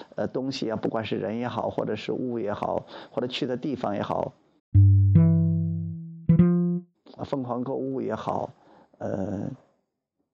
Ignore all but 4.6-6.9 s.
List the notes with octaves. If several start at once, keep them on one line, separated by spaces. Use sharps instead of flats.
G2
E3
E3
F3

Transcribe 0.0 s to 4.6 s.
呃东西啊，不管是人也好，或者是物也好，或者去的地方也好，